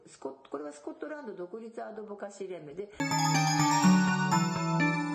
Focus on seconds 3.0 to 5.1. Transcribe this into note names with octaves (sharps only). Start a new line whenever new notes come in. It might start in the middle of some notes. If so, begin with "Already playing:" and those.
Already playing: D#3 C#4 A5
D#3 A5
G#5
A5
D4 G5
G#5
D3 A5
A#5
F#3 A#5
F#3
E3 A5
E3
D4